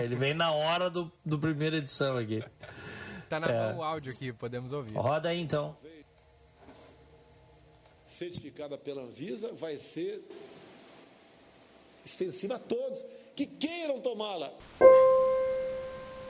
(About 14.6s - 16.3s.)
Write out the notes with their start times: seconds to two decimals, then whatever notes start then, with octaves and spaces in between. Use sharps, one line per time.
14.81 C5